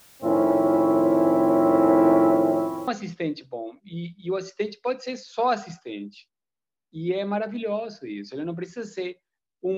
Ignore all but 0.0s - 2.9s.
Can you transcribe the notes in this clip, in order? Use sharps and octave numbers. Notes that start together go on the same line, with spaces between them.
F2 A2 D#3 C4 C#4 E4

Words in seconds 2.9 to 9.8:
assistente bom. E, e o assistente pode ser só assistente. E é maravilhoso isso. Ele não precisa ser um